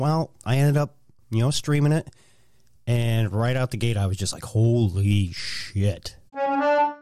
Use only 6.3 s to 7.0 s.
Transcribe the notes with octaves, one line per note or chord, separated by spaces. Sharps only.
C#4
C#4
D4